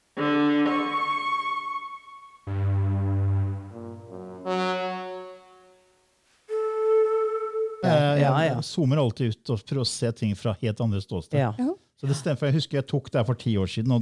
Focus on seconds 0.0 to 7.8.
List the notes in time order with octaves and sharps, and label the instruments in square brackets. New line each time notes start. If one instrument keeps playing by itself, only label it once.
[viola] D3
C#6
[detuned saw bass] G2
[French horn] A#2
F#2
F#3
[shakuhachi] A4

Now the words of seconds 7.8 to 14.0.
det. Jeg, jeg ja. zoomer alltid ut og prøver å se ting fra helt andre ståsted. Så det stemmer, for Jeg husker jeg tok det her for ti år siden, og